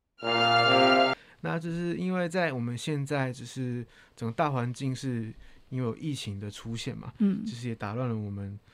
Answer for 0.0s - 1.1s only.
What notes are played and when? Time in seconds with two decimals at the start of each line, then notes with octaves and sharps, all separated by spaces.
0.23 A#2 F5 F6
0.66 C3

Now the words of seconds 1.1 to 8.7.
那就是因为在我们现在就是整个大环境是因为有疫情的出现嘛，嗯，就是也打乱了我们